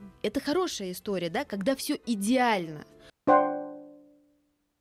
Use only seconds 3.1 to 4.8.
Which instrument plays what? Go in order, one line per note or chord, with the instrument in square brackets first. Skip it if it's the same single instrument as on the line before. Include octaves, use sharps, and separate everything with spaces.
[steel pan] D4 C5 F#5 G5 C6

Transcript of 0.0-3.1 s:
это хорошая история, да, когда все идеально.